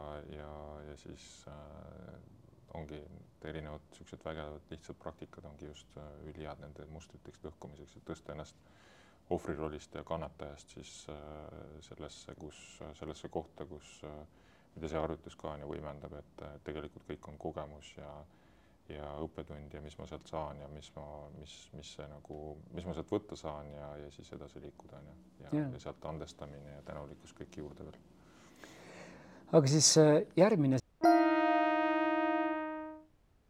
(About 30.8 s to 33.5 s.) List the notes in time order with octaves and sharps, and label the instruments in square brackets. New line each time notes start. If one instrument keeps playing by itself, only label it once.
[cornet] D#4 [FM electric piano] E4 F5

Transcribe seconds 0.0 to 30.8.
ja, ja siis äh, ongi erinevad niisugused vägevad lihtsad praktikad ongi just äh, ülihead nende mustriteks lõhkumiseks, et tõsta ennast ohvrirollist ja kannatajast siis äh, sellesse, kus, sellesse kohta, kus äh,, mida see harjutus ka on ju võimendab, et tegelikult kõik on kogemus ja äh, ja õppetund ja mis ma sealt saan ja mis ma, mis, mis see nagu, mis ma sealt võtta saan ja, ja siis edasi liikuda on ju, ja, ja., ja sealt andestamine ja tänulikkus kõik juurde veel. aga siis äh, järgmine